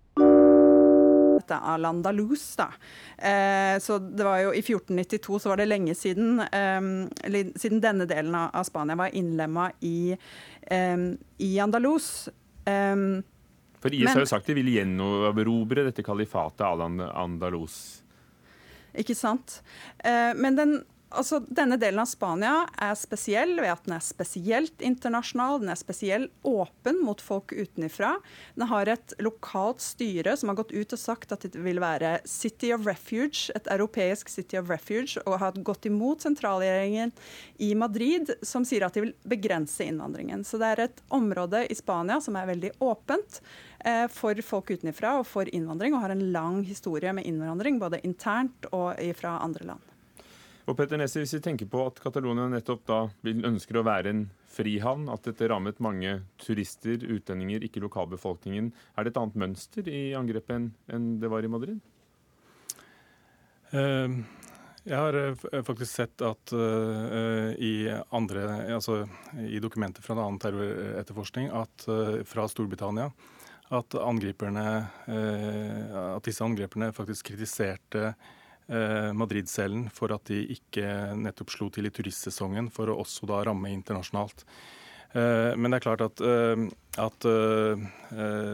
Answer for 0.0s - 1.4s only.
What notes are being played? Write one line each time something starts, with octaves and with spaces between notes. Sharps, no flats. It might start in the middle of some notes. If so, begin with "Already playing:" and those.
D4 F#4 A#4 D5 F#5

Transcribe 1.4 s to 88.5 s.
dette Al-Andalus. da. Eh, så det var jo I 1492 så var det lenge siden, eh, siden denne delen av Spania var innlemma i, eh, i Andalus. Eh, For IS men, har jo sagt de vil gjenerobre dette kalifatet Al-Andalus. Ikke sant. Eh, men den, altså, denne delen av Spania er spesiell ved at den er spesielt internasjonal. Den er spesielt åpen mot folk utenfra. Den har et lokalt styre som har gått ut og sagt at det vil være City of Refuge, et europeisk City of Refuge, og har gått imot sentralregjeringen i Madrid, som sier at de vil begrense innvandringen. Så det er et område i Spania som er veldig åpent. Eh, for folk utenfra og for innvandring, og har en lang historie med innvandring både internt og fra andre land. Og Petter Nesse, Hvis vi tenker på at Catalonia nettopp da ønsker å være en frihavn, at dette rammet mange turister, utlendinger, ikke lokalbefolkningen, er det et annet mønster i angrepet enn det var i Madrid? Uh, jeg har faktisk sett at uh, i andre, altså i dokumenter fra en annen terroretterforskning at uh, fra Storbritannia at, uh, at disse angriperne faktisk kritiserte eh, Madrid-cellen for at de ikke nettopp slo til i turistsesongen, for å også da ramme internasjonalt. Men det er klart at, at